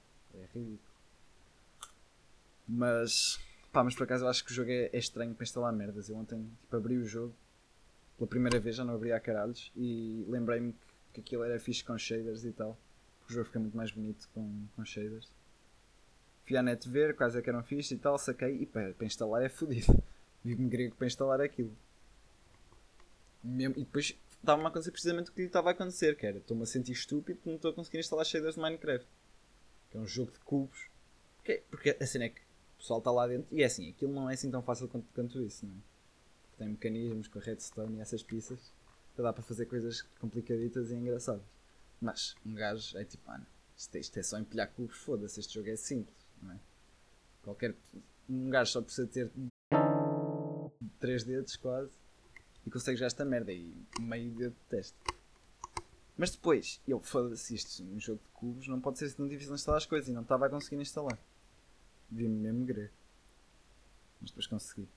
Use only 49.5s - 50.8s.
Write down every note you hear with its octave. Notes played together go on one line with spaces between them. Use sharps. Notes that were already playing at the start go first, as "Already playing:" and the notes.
D3 E3 C#4 D#4 A4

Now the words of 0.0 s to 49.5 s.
É ridículo. Mas Pá, mas por acaso eu acho que o jogo é, é estranho para instalar merdas. Eu ontem tipo, abri o jogo pela primeira vez, já não abri a caralhos e lembrei-me que, que aquilo era fixe com shaders e tal. O jogo fica muito mais bonito com, com shaders. Fui à net ver quais é que eram fixe e tal, saquei e para, para instalar é fodido. Vivo-me grego para instalar aquilo. Mesmo, e depois estava-me a acontecer precisamente o que lhe estava a acontecer, que era estou-me a sentir estúpido porque não estou a conseguir instalar shaders de Minecraft. Que é um jogo de cubos. Porque, porque a cena é que o pessoal está lá dentro. E é assim, aquilo não é assim tão fácil quanto, quanto isso, não é? Porque tem mecanismos com redstone e essas pizzas para dar para fazer coisas complicaditas e engraçadas. Mas um gajo é tipo, mano, isto, isto é só empilhar cubos, foda-se, este jogo é simples, não é? Qualquer. Um gajo só precisa ter